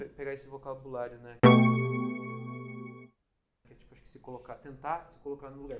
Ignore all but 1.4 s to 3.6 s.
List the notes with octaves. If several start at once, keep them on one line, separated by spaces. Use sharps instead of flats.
B2 A3 G4 C#6 C#7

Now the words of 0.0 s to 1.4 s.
pe- pegar esse vocabulário, né?